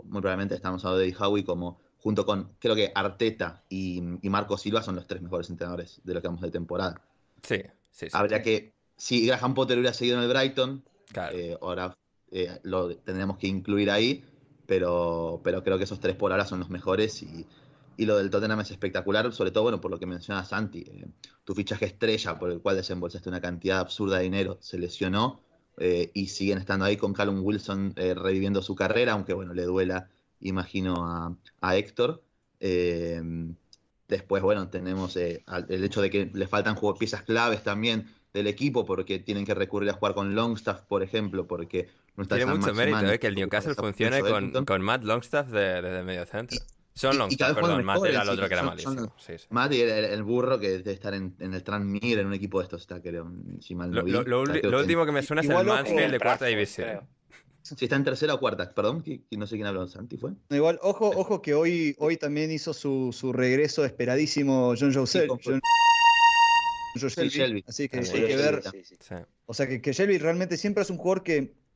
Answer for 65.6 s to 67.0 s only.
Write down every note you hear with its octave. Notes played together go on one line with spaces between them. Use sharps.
A#5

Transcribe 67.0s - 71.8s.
Shelby. Así que hay que ver. O sea que, que Shelby realmente siempre es un jugador que